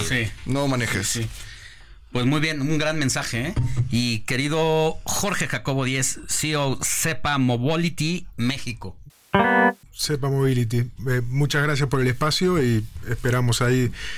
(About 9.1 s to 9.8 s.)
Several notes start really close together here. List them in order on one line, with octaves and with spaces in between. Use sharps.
G3 A#3 B3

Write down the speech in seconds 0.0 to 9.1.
Sí. No manejes. Sí. Pues muy bien, un gran mensaje. ¿eh? Y querido Jorge Jacobo Díez, CEO CEPA Mobility México.